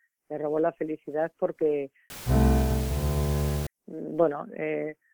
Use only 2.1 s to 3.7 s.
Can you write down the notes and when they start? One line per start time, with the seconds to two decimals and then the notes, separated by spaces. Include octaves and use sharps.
2.27 C2 A3
2.88 D2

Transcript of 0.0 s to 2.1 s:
Le robó la felicidad porque,